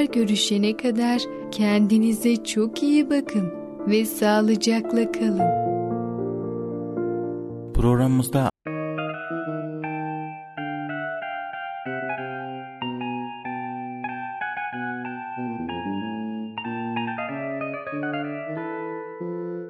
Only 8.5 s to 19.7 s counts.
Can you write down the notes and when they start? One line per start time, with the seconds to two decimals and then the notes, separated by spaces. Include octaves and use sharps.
8.66 D#3 C#5 D#5
8.98 D#5 F5
9.09 F5
9.14 E5 F#5
9.30 E3
9.46 D#3
9.62 D#3
9.84 G5 A5
10.57 D3 F5 G5
10.89 E5 F#5
11.22 F5 G5
11.53 F5 G5
11.85 C3 E5 F#5
12.01 C3
12.09 G#5
12.18 C3 F5 G5
12.82 B2 A#5
13.01 G#5 A#5
13.45 B2 G5 A5
14.04 G#5
14.09 G5 A5
14.41 F#5 G#5
14.57 F#5 G#5
14.73 B2 F#5 G#5
15.05 G5 A5
15.37 B2
15.47 A#2
15.59 E2
15.68 F2 G#5 A#5
15.85 G2
16.01 A2
16.58 A#5
16.64 A#2 G5 A5
16.96 G#5 A#5
17.07 G5 A5
17.18 D#5 F5
17.29 C#3 D5 E5
17.61 D#5
17.74 D5
17.87 C#5 D#5
17.92 D3
18.03 F#5
18.13 F5
18.24 D5 E5
18.47 D#3
18.57 E3 A4 B4
19.20 F3